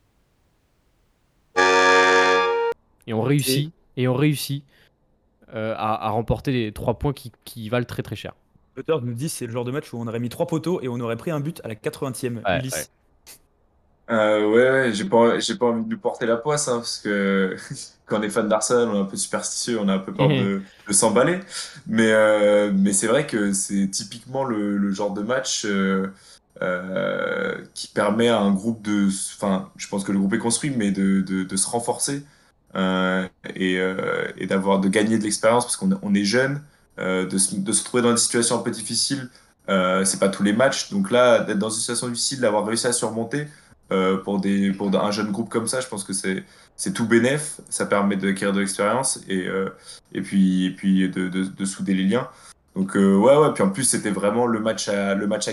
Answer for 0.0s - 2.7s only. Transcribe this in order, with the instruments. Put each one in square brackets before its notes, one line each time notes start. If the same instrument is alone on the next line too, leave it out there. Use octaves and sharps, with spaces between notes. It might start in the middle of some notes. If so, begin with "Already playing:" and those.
[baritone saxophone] F#2 [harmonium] A#4 [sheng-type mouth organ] G#5 D6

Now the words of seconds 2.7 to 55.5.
Et on réussit et on réussit euh, à, à remporter les 3 points qui, qui valent très très cher. L'auteur nous dit c'est le genre de match où on aurait mis trois poteaux et on aurait pris un but à la 80e. Ouais, Ulysse. ouais. Euh, ouais, ouais, j'ai pas, j'ai pas envie de lui porter la poisse, hein, parce que quand on est fan d'Arsenal, on est un peu superstitieux, on a un peu peur de, de s'emballer. Mais, euh, mais c'est vrai que c'est typiquement le, le genre de match euh, euh, qui permet à un groupe de, enfin, je pense que le groupe est construit, mais de, de, de se renforcer euh, et, euh, et d'avoir, de gagner de l'expérience, parce qu'on on est jeune, euh, de, se, de se retrouver dans des situations un peu difficiles. Euh, c'est pas tous les matchs, donc là, d'être dans une situation difficile, d'avoir réussi à surmonter, euh, pour, des, pour un jeune groupe comme ça, je pense que c'est tout bénéf, ça permet d'acquérir de l'expérience et, euh, et puis, et puis de, de, de souder les liens. Donc euh, ouais, ouais, puis en plus c'était vraiment le match à, le match à